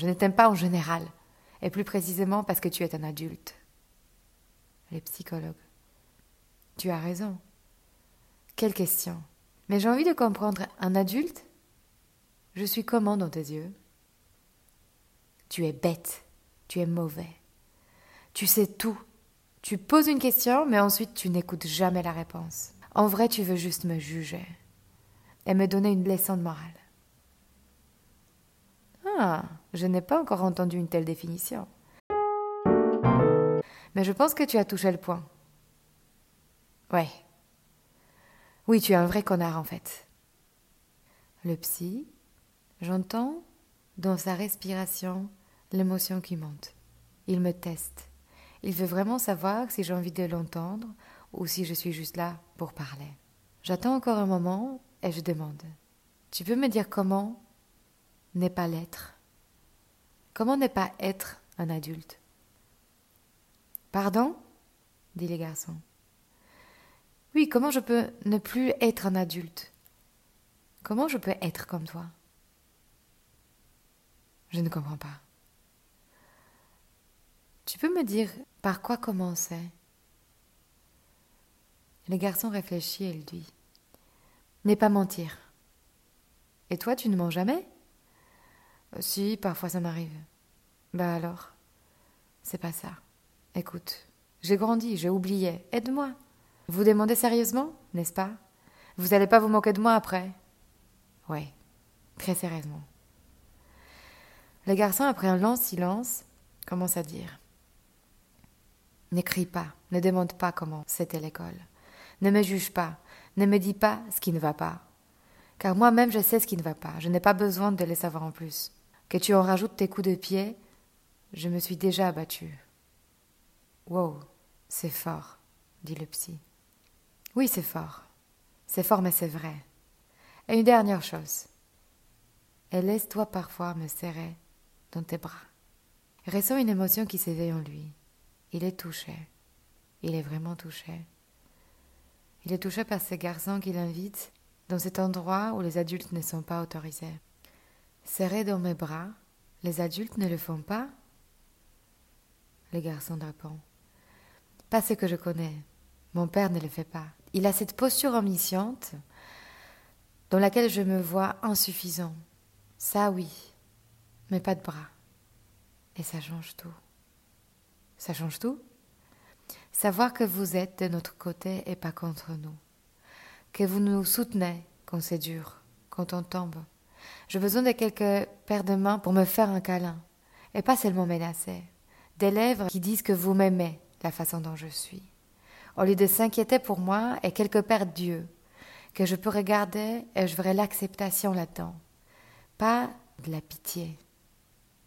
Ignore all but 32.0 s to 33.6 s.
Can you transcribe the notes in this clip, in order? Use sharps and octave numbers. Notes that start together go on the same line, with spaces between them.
G#4
A3 A#3 D4 F#4 G4
B1 C3 A#3 G5 C6
D#3 B3 D#4 A4